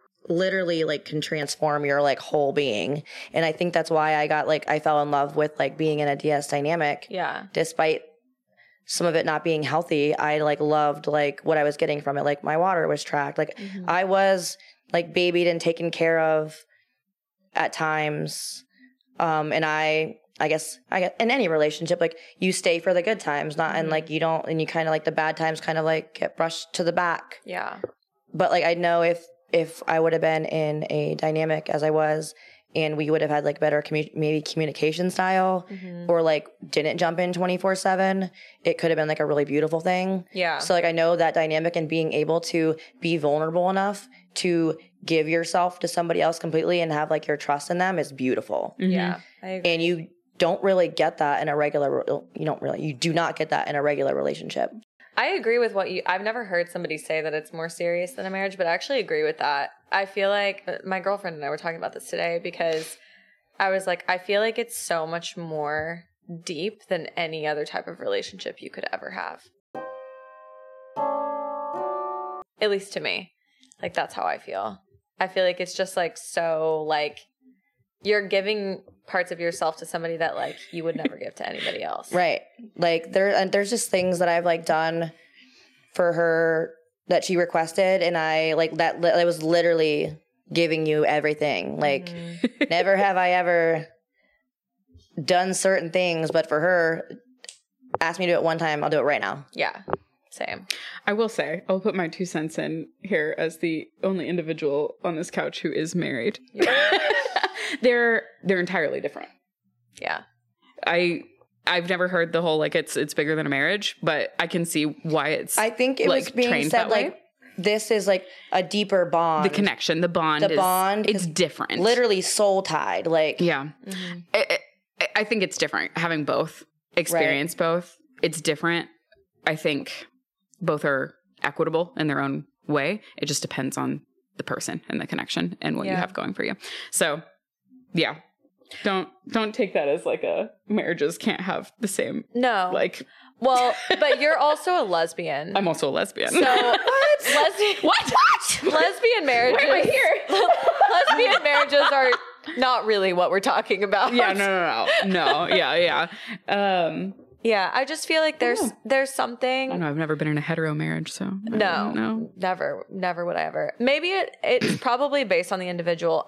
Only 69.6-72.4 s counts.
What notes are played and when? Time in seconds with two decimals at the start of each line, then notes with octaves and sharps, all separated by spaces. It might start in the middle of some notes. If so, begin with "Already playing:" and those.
69.75 C5 D#5 G5
70.96 A3 C#4 D4
71.73 F4 F#4 D5